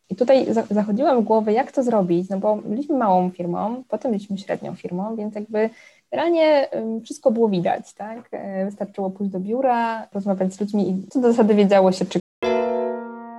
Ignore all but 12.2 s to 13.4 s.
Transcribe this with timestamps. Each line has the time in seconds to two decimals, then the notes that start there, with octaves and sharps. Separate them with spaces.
12.42 A#3 F#4 B4 E5 A5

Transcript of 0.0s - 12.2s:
I tutaj zachodziłam w głowę, jak to zrobić, no bo byliśmy małą firmą, potem byliśmy średnią firmą, więc jakby Realnie wszystko było widać, tak? E, wystarczyło pójść do biura, rozmawiać z ludźmi i co do zasady wiedziało się, czy,